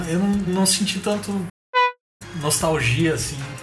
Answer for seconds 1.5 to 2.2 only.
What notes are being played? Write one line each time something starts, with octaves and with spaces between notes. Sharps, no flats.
B4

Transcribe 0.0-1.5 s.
Eu não, não senti tanto